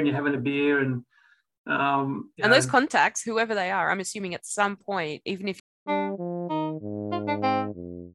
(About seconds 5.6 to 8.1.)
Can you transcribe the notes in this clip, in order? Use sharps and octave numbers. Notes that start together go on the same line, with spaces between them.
G3 D4
F3
D#3 D#4
G#2
F4
D4
C4
F2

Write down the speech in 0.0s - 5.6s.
and you're having a beer and um you And those contacts, whoever they are, I'm assuming at some point, even if